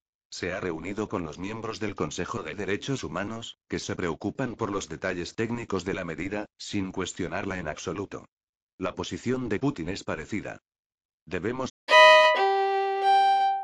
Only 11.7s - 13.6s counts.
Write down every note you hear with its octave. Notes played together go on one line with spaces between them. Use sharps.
D#5 B5
G4
G5